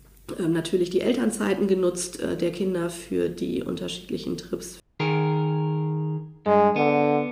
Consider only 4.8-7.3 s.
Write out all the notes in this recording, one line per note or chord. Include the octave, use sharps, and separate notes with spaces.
D#3 G#4 A#4
G2 G#3
D3 B3